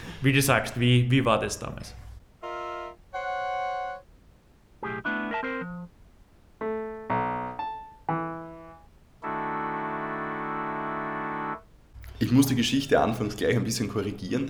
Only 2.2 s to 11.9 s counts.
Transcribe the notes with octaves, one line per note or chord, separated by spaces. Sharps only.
F4 A#4 D#5 E5
C5 C#5 F#5
B1 A2 G4 G#4
A3 B3 D4 E4
A#4 E5 A5
C4 A#4 C5
F3
A3
B1
A5
E3
D#3 A3 D4 E4 F#4 A4